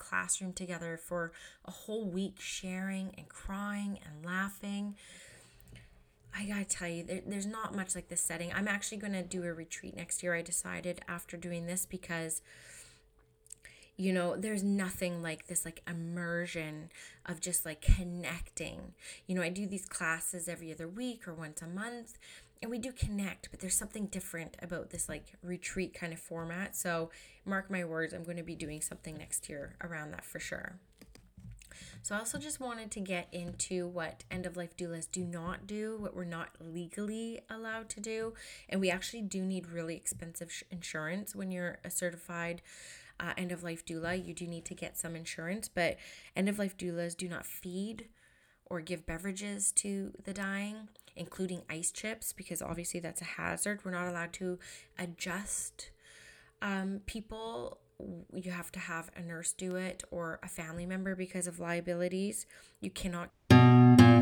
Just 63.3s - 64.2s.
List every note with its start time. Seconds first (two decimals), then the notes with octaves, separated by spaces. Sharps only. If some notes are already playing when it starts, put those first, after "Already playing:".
63.50 B2
63.99 A#2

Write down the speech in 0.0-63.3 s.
classroom together for a whole week, sharing and crying and laughing. I gotta tell you, there, there's not much like this setting. I'm actually gonna do a retreat next year. I decided after doing this because, you know, there's nothing like this like immersion of just like connecting. You know, I do these classes every other week or once a month, and we do connect, but there's something different about this like retreat kind of format. So, mark my words, I'm going to be doing something next year around that for sure. So I also just wanted to get into what end of life doulas do not do, what we're not legally allowed to do, and we actually do need really expensive sh- insurance when you're a certified uh, end of life doula. You do need to get some insurance, but end of life doulas do not feed or give beverages to the dying, including ice chips, because obviously that's a hazard. We're not allowed to adjust um, people you have to have a nurse do it or a family member because of liabilities. You cannot